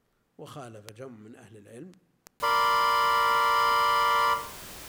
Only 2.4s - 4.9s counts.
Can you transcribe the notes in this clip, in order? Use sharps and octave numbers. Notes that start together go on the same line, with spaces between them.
A#4 D5 B5 C6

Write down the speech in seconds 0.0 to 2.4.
وخالف جمع من أهل العلم